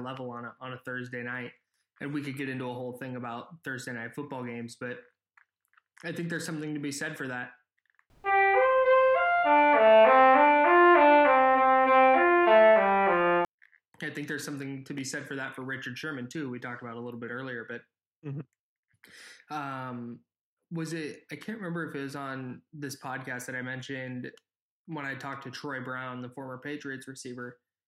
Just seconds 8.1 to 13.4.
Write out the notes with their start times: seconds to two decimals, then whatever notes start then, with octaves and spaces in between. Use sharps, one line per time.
8.25 G4
8.55 C5
8.85 C5
9.16 F5
9.45 D4
9.75 A3
10.06 C4
10.35 D4
10.65 F4
10.96 D4
11.26 C4
11.56 C4
11.86 C4
12.16 F4
12.47 A3
12.76 G3
13.07 F3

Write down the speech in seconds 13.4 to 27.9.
I think there's something to be said for that for Richard Sherman too. We talked about a little bit earlier, but mm-hmm. um, was it? I can't remember if it was on this podcast that I mentioned when I talked to Troy Brown, the former Patriots receiver,